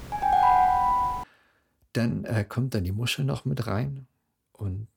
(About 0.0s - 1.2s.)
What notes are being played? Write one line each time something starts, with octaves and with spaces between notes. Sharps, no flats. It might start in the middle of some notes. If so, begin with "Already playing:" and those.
G#5
G5
F#5
B5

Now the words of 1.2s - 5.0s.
Dann äh, kommt dann die Muschel noch mit rein und